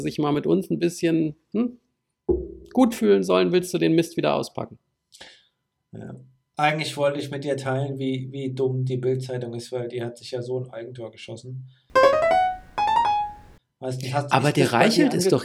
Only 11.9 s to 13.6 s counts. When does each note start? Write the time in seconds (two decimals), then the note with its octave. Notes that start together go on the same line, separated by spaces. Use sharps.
11.95 C5
12.03 C#5
12.13 D#5
12.22 E5
12.31 F#5
12.78 G#5
12.87 A5
12.96 A#5
13.05 G#5